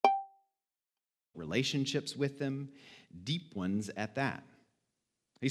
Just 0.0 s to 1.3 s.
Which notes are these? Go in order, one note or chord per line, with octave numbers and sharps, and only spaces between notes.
G5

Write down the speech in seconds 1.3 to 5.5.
relationships with them, deep ones at that. He